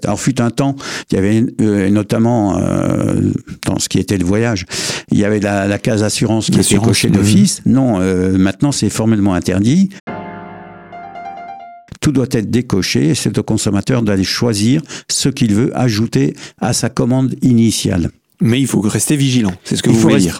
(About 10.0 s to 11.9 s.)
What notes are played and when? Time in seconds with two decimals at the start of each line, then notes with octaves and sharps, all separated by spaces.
10.07 G#1 G2 F3 G#3 F5
10.92 F5
11.03 G5
11.15 F5
11.25 G5
11.37 F5
11.48 G5
11.60 F5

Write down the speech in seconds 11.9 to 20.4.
Tout doit être décoché. C'est au consommateur d'aller choisir ce qu'il veut ajouter à sa commande initiale. Mais il faut rester vigilant, c'est ce que vous voulez dire.